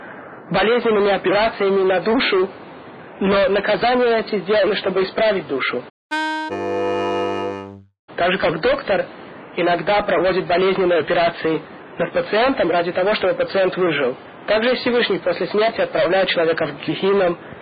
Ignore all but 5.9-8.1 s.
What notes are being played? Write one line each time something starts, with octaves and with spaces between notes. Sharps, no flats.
D#4
G2 F4 A4 B4